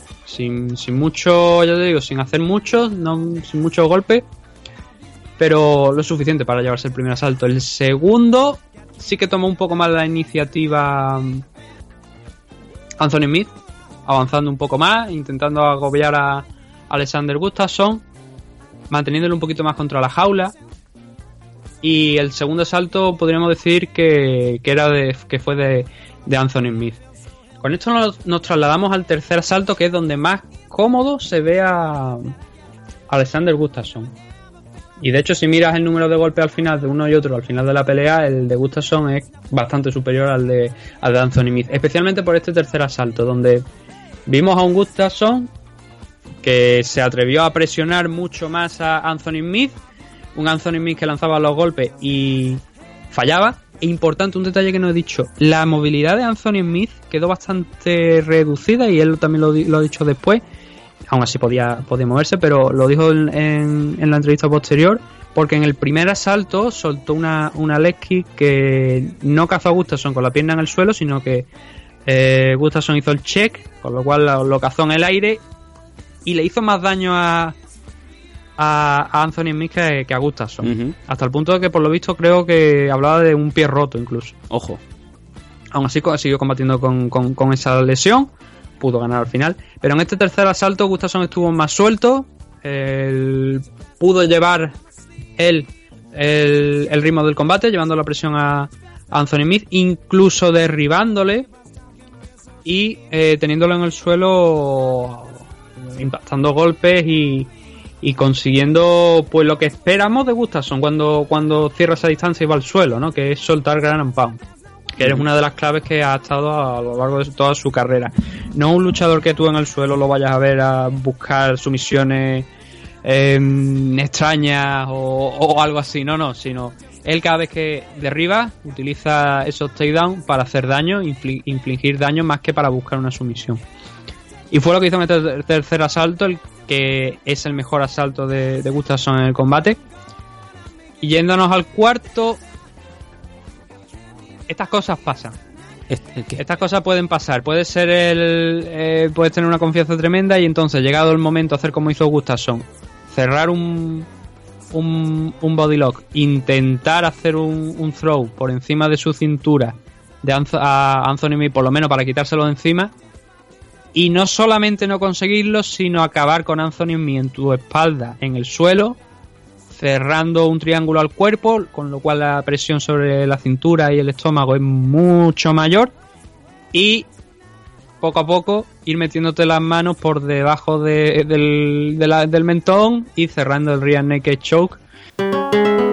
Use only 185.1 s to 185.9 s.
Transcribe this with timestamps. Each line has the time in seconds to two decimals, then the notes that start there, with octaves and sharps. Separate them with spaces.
185.19 G3
185.32 C#4
185.52 G#3
185.65 E5
185.78 B3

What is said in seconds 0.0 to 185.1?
sin, sin mucho, ya te digo, sin hacer mucho, no, sin muchos golpes, pero lo suficiente para llevarse el primer asalto. El segundo sí que tomó un poco más la iniciativa mm, Anthony Smith, avanzando un poco más, intentando agobiar a Alexander Gustafsson, manteniéndolo un poquito más contra la jaula. Y el segundo asalto podríamos decir que, que era de, que fue de, de Anthony Smith. Con esto nos, trasladamos al tercer asalto, que es donde más cómodo se ve a Alexander Gustafsson. Y de hecho, si miras el número de golpes al final de uno y otro al final de la pelea, el de Gustafsson es bastante superior al de, al de Anthony Smith. Especialmente por este tercer asalto, donde vimos a un Gustafsson que se atrevió a presionar mucho más a Anthony Smith. Un Anthony Smith que lanzaba los golpes y fallaba. E importante, un detalle que no he dicho: la movilidad de Anthony Smith quedó bastante reducida y él también lo, lo ha dicho después aún así podía, podía moverse, pero lo dijo en, en- en la entrevista posterior, porque en el primer asalto soltó una, una que no cazó a Gustafsson con la pierna en el suelo, sino que eh, Gustafsson hizo el check, con lo cual lo, lo cazó en el aire y le hizo más daño a, a, a Anthony Smith que, que a Gustafsson. Hasta el punto de que, por lo visto, creo que hablaba de un pie roto incluso. Ojo. Aún así siguió combatiendo con, con- con esa lesión. Pudo ganar al final. Pero en este tercer asalto Gustafsson estuvo más suelto. pudo llevar el, el ritmo del combate, llevando la presión a, Anthony Smith, incluso derribándole y eh, teniéndolo en el suelo impactando golpes y, y consiguiendo pues lo que esperamos de Gustafsson cuando, cuando cierra esa distancia y va al suelo, ¿no? Que es soltar gran pound. Que es una de las claves que ha estado a lo largo de toda su carrera. No un luchador que tú en el suelo lo vayas a ver a buscar sumisiones em, extrañas o, algo así, no, no, sino él cada vez que derriba utiliza esos takedowns para hacer daño, infli- infligir daño más que para buscar una sumisión. Y fue lo que hizo en ter- tercer asalto, el que es el mejor asalto de, de Gustafsson en el combate. Y yéndonos al cuarto, estas cosas pasan. Estas cosas pueden pasar. Puede ser el. eh, puedes tener una confianza tremenda y entonces, llegado el momento, hacer como hizo Gustafsson: cerrar un, un, un body lock, intentar hacer un, un throw por encima de su cintura de Anth- a Anthony Smith, por lo menos para quitárselo de encima. Y no solamente no conseguirlo, sino acabar con Anthony Smith en tu espalda, en el suelo, cerrando un triángulo al cuerpo, con lo cual la presión sobre la cintura y el estómago es mucho mayor. Y poco a poco ir metiéndote las manos por debajo de- del, del mentón y cerrando el rear naked choke